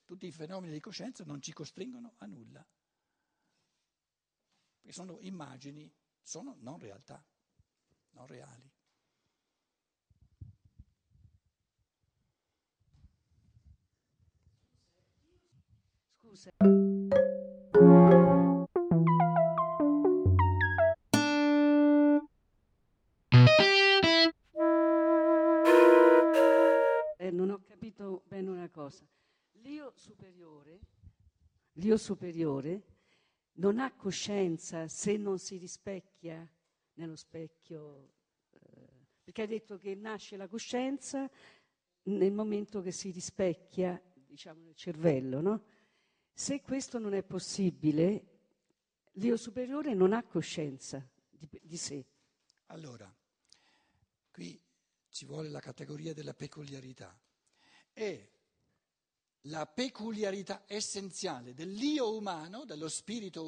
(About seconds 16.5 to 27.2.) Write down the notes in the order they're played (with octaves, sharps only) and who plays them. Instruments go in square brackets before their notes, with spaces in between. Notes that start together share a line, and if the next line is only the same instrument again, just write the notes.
[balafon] G3 G4
C5 C#5
[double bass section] F3 C#4 [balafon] G#4
[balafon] G4 C5
[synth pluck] F4
E3
B5
F5
E5
C6
D4
F#4
F#2
A#5
G#6
E5
[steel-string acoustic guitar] D4
[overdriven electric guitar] B2
D#5
G4
E4
[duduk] E4 [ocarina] D#5
[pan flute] F4 [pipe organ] A#4 B4
[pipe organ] A#4 [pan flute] C#5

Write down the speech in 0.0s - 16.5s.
tutti i fenomeni di coscienza non ci costringono a nulla. Perché sono immagini, sono non realtà, non reali. Scusa,